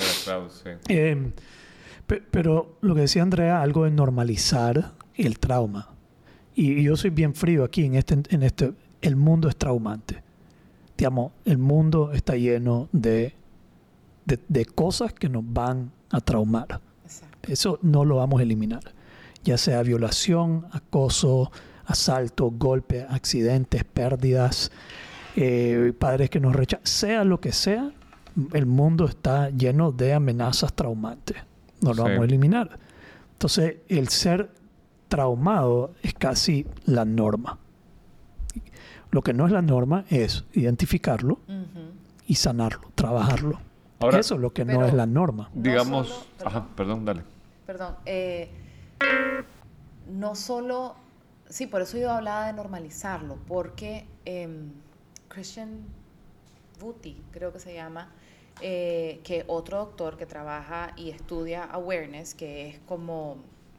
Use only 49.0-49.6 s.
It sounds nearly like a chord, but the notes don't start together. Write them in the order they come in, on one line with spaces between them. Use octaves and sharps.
C#4 C5 A#4 C4